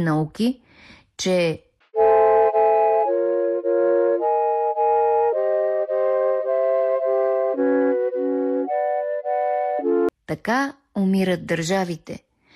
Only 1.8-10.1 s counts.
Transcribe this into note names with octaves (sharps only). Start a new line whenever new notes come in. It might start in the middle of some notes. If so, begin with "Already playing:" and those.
A4 C5 E5 G#5
A4 C5 E5 G#5
F4 A#4 C#5
F4 A#4 C#5
A#4 D#5 G#5
A#4 D#5 G#5
G4 C5 D#5
G4 C5 D#5
G4 C5 E5
G4 C5 E5
C#4 F#4 B4
C#4 F#4 B4
B4 D5 F#5
B4 D5 F#5
C#4 F4 A4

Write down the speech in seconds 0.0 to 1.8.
науки, че